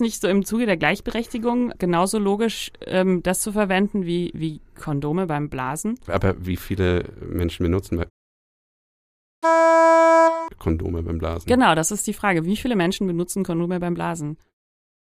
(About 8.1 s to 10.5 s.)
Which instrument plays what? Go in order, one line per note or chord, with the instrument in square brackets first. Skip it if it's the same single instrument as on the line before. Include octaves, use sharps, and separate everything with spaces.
[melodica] E4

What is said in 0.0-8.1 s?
nicht so im Zuge der Gleichberechtigung genauso logisch, ähm, das zu verwenden wie, wie Kondome beim Blasen? Aber wie viele Menschen benutzen